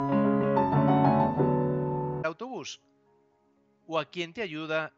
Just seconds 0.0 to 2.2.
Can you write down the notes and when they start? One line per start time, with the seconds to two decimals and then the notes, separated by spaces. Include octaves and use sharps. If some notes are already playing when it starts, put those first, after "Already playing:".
Already playing: C#3 B5
0.09 G#3 C#4
0.25 C#3
0.41 G#3 C#4
0.56 F#2 A5
0.72 D3 A3 C#4 A5
0.88 F#2 F#5
1.04 D3 A3 C#4 G#5
1.20 E2 A5
1.37 D3 F#3 B3